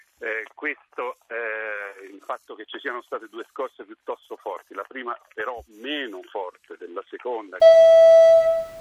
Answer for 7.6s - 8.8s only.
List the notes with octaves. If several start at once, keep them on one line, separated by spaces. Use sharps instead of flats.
E5